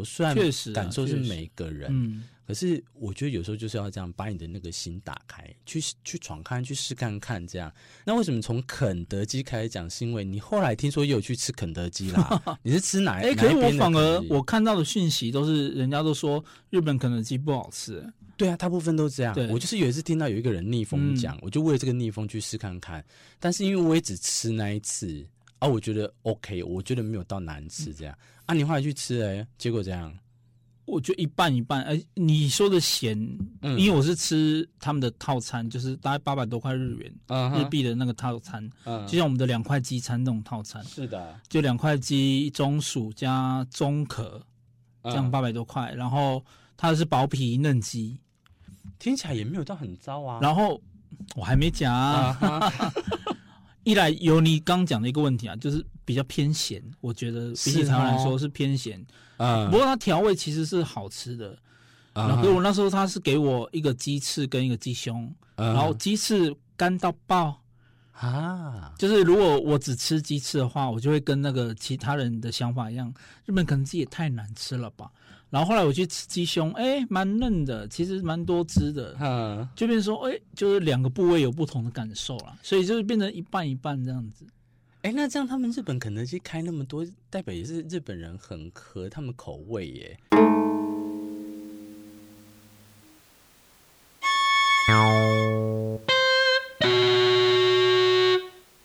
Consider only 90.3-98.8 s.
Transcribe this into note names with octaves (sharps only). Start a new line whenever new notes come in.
G#2 A3
C#6 A6
A2
C5
F#4 D#5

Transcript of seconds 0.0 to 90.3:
虽然确实感受是每个人，嗯，可是我觉得有时候就是要这样，把你的那个心打开，去去闯看，去试看看这样。那为什么从肯德基开始讲？是因为你后来听说也有去吃肯德基啦？你是吃哪？哎，可是我反而我看到的讯息都是人家都说日本肯德基不好吃。对啊，大部分都这样。对我就是有一次听到有一个人逆风讲，嗯、我就为了这个逆风去试看看。但是因为我也只吃那一次 啊，我觉得 OK，我觉得没有到难吃这样。嗯、啊，你后来去吃哎，结果这样？我觉得一半一半。哎，你说的咸，嗯、因为我是吃他们的套餐，就是大概八百多块日元、日币的那个套餐，嗯、就像我们的两块鸡餐那种套餐。是的，就两块鸡中薯加中壳，这样八百多块。嗯、然后它是薄皮嫩鸡。听起来也没有到很糟啊。然后 我还没讲，啊，uh. 一来有你刚讲的一个问题啊，就是比较偏咸，我觉得比起常来说是偏咸。嗯，不过它调味其实是好吃的。Uh huh. 然后我那时候他是给我一个鸡翅跟一个鸡胸，uh. 然后鸡翅干到爆，啊。就是如果我只吃鸡翅的话，我就会跟那个其他人的想法一样，日本肯德基也太难吃了吧。然后后来我去吃鸡胸，哎，蛮嫩的，其实蛮多汁的，嗯，就变成说，哎，就是两个部位有不同的感受啦，所以就是变成一半一半这样子。哎，那这样他们日本肯德基开那么多，代表也是日本人很合他们口味耶。